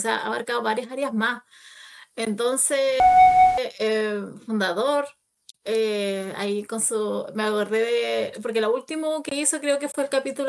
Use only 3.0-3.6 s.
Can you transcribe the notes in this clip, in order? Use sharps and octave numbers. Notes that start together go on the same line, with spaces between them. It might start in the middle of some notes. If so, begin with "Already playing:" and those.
Already playing: F#5